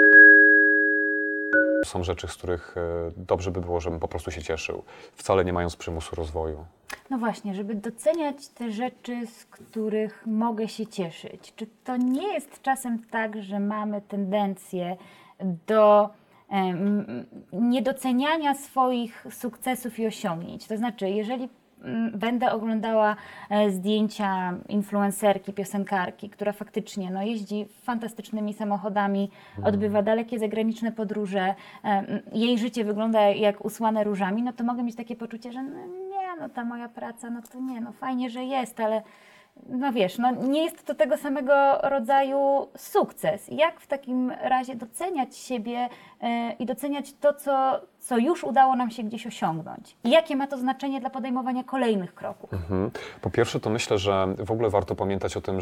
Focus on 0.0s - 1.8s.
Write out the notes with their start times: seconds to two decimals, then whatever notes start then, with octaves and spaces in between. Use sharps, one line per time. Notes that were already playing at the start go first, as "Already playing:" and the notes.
Already playing: D#4 G#4 C#5 G#6
0.13 G#6
1.53 D#4 F#4 C#5 F#6